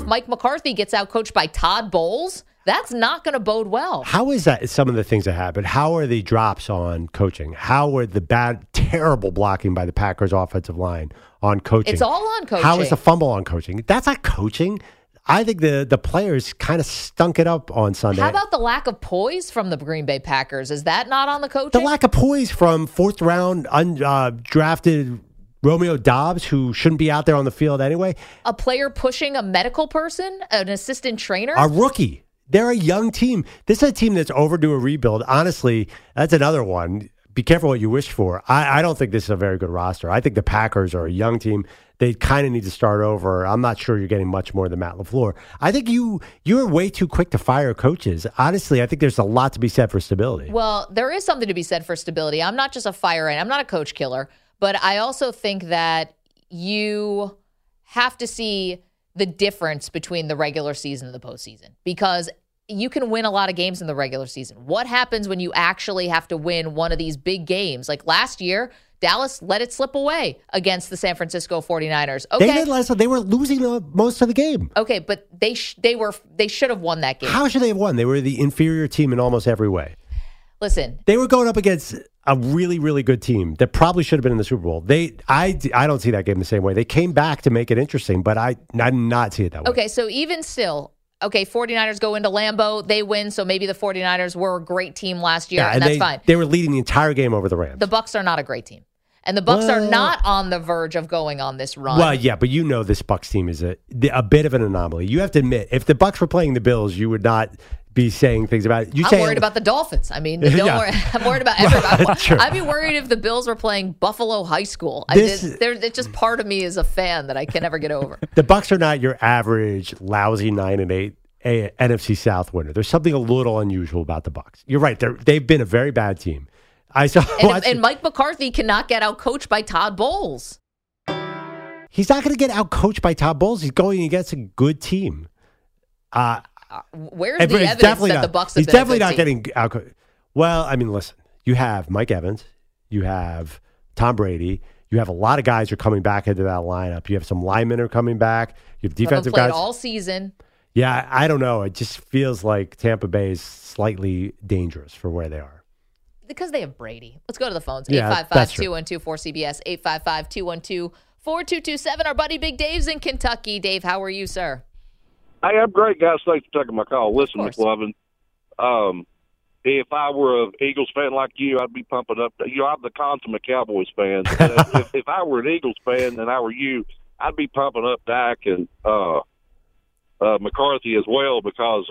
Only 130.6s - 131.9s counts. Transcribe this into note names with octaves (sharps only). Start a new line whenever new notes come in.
D#3 F#3 E4 G4 D5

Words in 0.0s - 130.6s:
Mike McCarthy gets out coached by Todd Bowles, that's not going to bode well. How is that some of the things that happened. How are the drops on coaching? How are the bad, terrible blocking by the Packers offensive line on coaching? It's all on coaching. How is the fumble on coaching? That's not coaching. I think the the players kind of stunk it up on Sunday. How about the lack of poise from the Green Bay Packers? Is that not on the coaching? the lack of poise from fourth round undrafted uh, Romeo Doubs, who shouldn't be out there on the field anyway? a player pushing a medical person, an assistant trainer? A rookie. They're a young team. This is a team that's overdue a rebuild. Honestly, that's another one. Be careful what you wish for. I, I don't think this is a very good roster. I think the Packers are a young team. They kind of need to start over. I'm not sure you're getting much more than Matt LaFleur. I think you you're way too quick to fire coaches. Honestly, I think there's a lot to be said for stability. Well, there is something to be said for stability. I'm not just a fire ant. I'm not a coach killer, but I also think that you have to see the difference between the regular season and the postseason because you can win a lot of games in the regular season. What happens when you actually have to win one of these big games? Like last year, Dallas let it slip away against the San Francisco 49ers. Okay. They did last time. They were losing uh, most of the game. Okay, but they sh- they were they should have won that game. How should they have won? They were the inferior team in almost every way. Listen, They were going up against a really, really good team that probably should have been in the Super Bowl. They, I, I don't see that game the same way. They came back to make it interesting, but I, I did not see it that way. Okay, so even still, okay, 49ers go into Lambeau, they win, so maybe the 49ers were a great team last year, and, that's they, fine. They were leading the entire game over the Rams. The Bucks are not a great team. And the Bucks are not on the verge of going on this run. Well, yeah, but you know this Bucks team is a a bit of an anomaly. You have to admit, if the Bucks were playing the Bills, you would not be saying things about it. You I'm worried about the Dolphins. I mean, don't Yeah. worry. I'm worried about everybody. I'd be worried if the Bills were playing Buffalo High School. I This- there, it's just part of me as a fan that I can never get over. the Bucks are not your average lousy nine and eight a- NFC South winner. There's something a little unusual about the Bucks. You're right; they're, they've been a very bad team. I saw. And, and Mike McCarthy cannot get out coached by Todd Bowles.